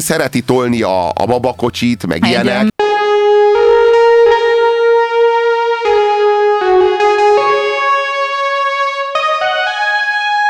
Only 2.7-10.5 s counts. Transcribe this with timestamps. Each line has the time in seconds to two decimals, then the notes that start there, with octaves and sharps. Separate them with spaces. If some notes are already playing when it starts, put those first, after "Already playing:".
2.79 G#4
3.55 A#4
3.93 A#4
4.26 G#4
4.31 A#4
5.85 G#4
6.61 F#4
6.81 G#4
7.00 G#4
7.18 G#4
7.37 C#5
9.15 D#5
9.41 F#5
9.67 G#5